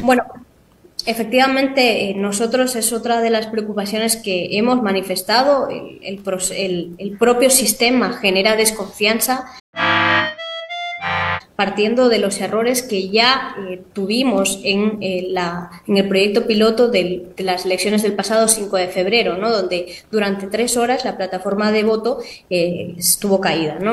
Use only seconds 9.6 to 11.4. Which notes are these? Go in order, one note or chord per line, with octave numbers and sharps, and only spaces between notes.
G#2 F3 A#3 C#4 E4 E5
D#5
E5
F5
F#2 D3 F3 G5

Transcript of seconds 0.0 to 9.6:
Bueno, Efectivamente, eh, nosotros es otra de las preocupaciones que hemos manifestado. El, propio sistema genera desconfianza